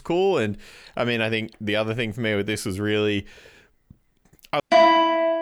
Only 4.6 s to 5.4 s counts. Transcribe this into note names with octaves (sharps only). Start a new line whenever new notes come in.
E4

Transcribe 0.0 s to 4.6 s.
cool. And I mean, I think the other thing for me with this was really. I